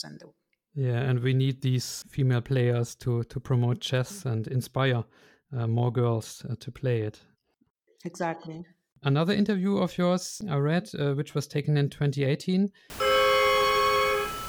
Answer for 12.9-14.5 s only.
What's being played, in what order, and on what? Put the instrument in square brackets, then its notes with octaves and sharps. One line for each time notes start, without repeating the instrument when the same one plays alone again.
[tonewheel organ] G#4 [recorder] C5 [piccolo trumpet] C#6 [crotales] E6